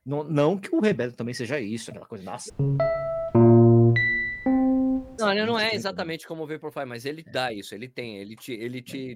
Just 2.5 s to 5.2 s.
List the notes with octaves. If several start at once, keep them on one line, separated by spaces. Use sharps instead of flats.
C#3
E5
A#2
B6
C4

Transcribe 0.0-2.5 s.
Não, não que o Rebelde também seja isso, aquela coisa nossa.